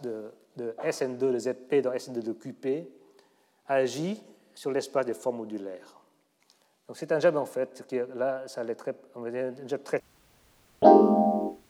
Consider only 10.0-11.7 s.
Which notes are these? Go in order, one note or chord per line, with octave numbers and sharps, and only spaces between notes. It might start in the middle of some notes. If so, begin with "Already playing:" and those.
G#3 A3 C4 D#4 F4 G4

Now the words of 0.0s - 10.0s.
de, SN2 de ZP dans SN2 de QP agit sur l'espace des formes modulaires. Donc c'est un algèbre en fait, qui, là, ça allait très, un algèbre très